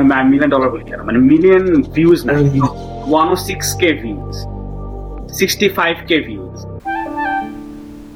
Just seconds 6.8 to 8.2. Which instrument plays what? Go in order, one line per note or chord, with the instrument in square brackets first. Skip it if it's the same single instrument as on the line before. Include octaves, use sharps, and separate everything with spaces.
[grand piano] E4 [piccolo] G5
[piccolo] A5
[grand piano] D4
[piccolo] A5
[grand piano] D4 [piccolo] G5
[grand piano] A3